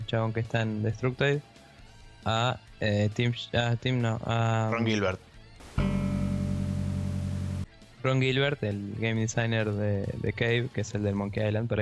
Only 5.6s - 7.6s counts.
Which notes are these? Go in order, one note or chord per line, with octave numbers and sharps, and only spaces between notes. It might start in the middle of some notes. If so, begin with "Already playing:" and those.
F#1 G3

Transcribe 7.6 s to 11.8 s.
Ron Gilbert, el game designer de, de Cave, que es el del Monkey Island, para